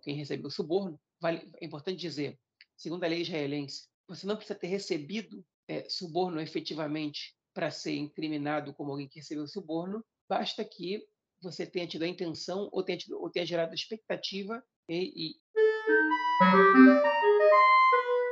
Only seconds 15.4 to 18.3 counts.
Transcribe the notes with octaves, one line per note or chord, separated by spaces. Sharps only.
A4
D#4
B5
F#3
G4
C4
D5
A#5
G#4
D#5
C6
B4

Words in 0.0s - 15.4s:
quem recebeu suborno. Vale, é importante dizer, segundo a lei israelense, você não precisa ter recebido é, suborno efetivamente para ser incriminado como alguém que recebeu suborno, basta que você tenha tido a intenção ou tenha, tido, ou tenha gerado expectativa e,